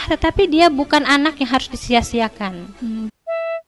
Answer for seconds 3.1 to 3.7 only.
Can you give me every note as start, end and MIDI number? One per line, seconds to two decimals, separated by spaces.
3.27 3.56 76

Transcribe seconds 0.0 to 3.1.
tetapi dia bukan anak yang harus disia-siakan. Hmm,